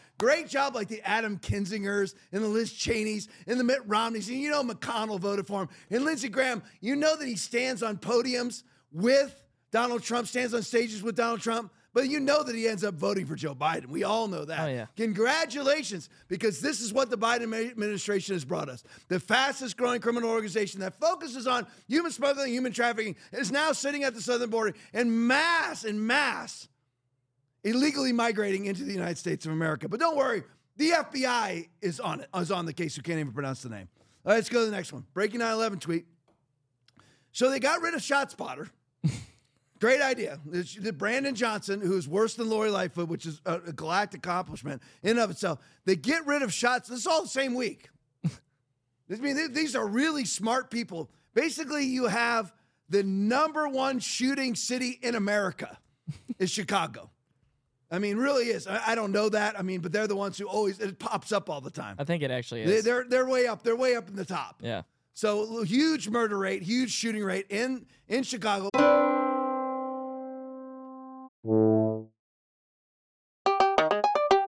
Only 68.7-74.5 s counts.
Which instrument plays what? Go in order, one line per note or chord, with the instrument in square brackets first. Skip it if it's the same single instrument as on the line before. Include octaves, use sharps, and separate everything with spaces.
[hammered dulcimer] C4 [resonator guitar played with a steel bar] D4 B4
[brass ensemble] A2
[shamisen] G4
G4
D#3
G#3
G#5
D5
G4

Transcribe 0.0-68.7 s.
Great job, like the Adam Kinzingers and the Liz Cheneys and the Mitt Romneys. And you know McConnell voted for him. And Lindsey Graham, you know that he stands on podiums with Donald Trump, stands on stages with Donald Trump. But you know that he ends up voting for Joe Biden. We all know that. Oh, yeah. Congratulations, because this is what the Biden administration has brought us. The fastest growing criminal organization that focuses on human smuggling, human trafficking, is now sitting at the southern border in mass, in mass, illegally migrating into the United States of America. But don't worry, the FBI is on it, is on the case You can't even pronounce the name. All right, let's go to the next one. Breaking 9 11 tweet. So they got rid of ShotSpotter. Great idea. Brandon Johnson, who's worse than Lori Lightfoot, which is a, galactic accomplishment in and of itself. They get rid of shots. This is all the same week. I mean, th- these are really smart people. Basically, you have the number one shooting city in America is Chicago. I mean, really is. I, don't know that. I mean, but they're the ones who always it pops up all the time. I think it actually They, is. they're they're way up. They're way up in the top. yeah. So huge murder rate, huge shooting rate in in Chicago.